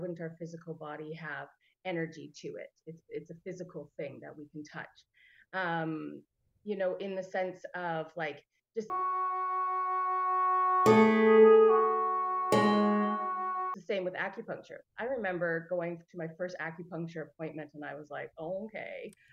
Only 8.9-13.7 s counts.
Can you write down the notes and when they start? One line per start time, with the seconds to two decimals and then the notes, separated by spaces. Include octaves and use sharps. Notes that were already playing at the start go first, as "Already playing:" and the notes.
Already playing: F#4
10.86 A3 G#4
11.69 F#4
12.52 G#3